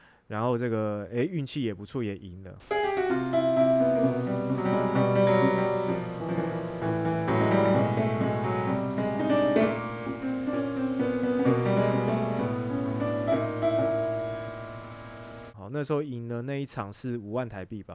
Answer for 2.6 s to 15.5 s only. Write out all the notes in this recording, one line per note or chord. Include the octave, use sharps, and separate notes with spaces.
G#4
G4
F#4
C3 F4
E4
C3 E4
B3
A#3
B2 B3
G3
B2
F#3
G3
G#3
B2 G3
G3
F#3
B2
G3
A#2 F3
E3
F3
A#2 E3
E3
A2 E3
E3
A2 F#3
G#3
G3
G3
B2 G#3
A3
B2 G#3
F#3
C3 G3
G#3
C3
D#4
D4
A3
A#2 A#3
A#2
C4
D4
A#2 C#4
C4
A#2 B3
B3
B3
B2 A#3
G3
G#3
B2
A3
A2 B3
C#4
A2
D4
E4
A#2 D#4
E4
A#2